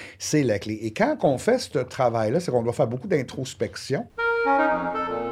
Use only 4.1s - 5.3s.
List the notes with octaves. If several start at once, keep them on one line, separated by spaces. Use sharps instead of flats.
A#4
C#4
D#4
F2
A4
A#2